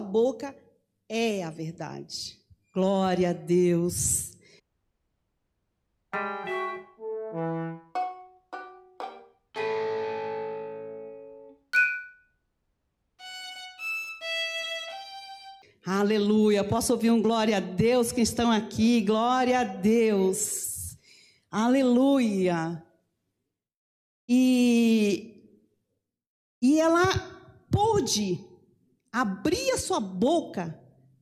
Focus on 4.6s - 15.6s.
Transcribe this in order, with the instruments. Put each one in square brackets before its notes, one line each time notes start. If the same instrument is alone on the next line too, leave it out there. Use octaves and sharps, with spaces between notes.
[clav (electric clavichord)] G3 [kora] G#3 [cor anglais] G5
[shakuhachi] F#4 [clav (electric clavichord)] E5
[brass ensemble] A3
E3
[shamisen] F#4
F#4 G4
G3 A#3 G5
[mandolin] A3 G#4 B5 [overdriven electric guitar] C#4 A4
[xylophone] F#6 D7 D#7
[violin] F#5
E6
E5
G5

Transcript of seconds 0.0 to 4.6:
boca é a verdade. Glória a Deus.